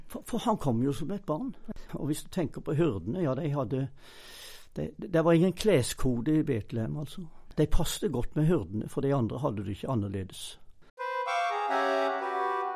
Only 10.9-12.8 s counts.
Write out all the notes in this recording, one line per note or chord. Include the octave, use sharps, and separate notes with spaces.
B4 C5
F5 G5 C#6 D6 E6
G#4 A#5
C#4 G4 E5 F#5 G#5 A#5
F#4 G4 B4